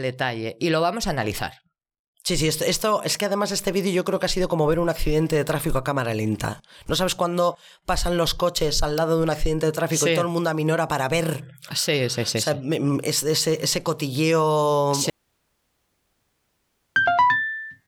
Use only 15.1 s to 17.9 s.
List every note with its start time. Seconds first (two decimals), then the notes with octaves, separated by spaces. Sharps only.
16.96 G6
17.07 F5
17.19 B5
17.30 A6